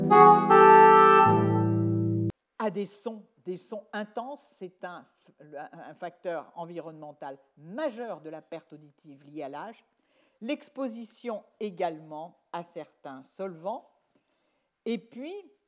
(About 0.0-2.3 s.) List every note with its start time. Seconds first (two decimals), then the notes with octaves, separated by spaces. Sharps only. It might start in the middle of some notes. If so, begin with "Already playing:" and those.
Already playing: E3 G3 B3
0.11 F#4 G#4
0.50 G4 A4
1.26 A2 E3 G3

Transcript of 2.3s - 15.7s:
à des sons, des sons intenses, c'est un, facteur environnemental majeur de la perte auditive liée à l'âge. L'exposition également à certains solvants. Et puis,